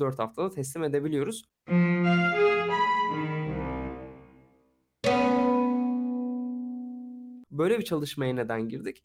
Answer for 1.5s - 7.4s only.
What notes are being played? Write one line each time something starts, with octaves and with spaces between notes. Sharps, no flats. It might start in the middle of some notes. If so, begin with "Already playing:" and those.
F3
F5
G#4
B5
D#3
C2
B3 C#4